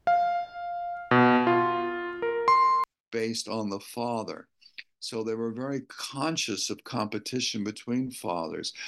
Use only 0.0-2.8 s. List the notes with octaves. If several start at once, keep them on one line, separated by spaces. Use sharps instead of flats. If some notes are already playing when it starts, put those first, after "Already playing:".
F5
B2
F4
A#4
C6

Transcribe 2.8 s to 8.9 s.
based on the father. So they were very conscious of competition between fathers.